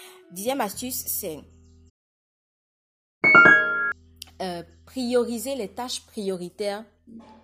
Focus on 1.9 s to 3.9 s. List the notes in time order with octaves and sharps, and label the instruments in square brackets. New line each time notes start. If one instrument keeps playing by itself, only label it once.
[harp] C#7
F6
G#6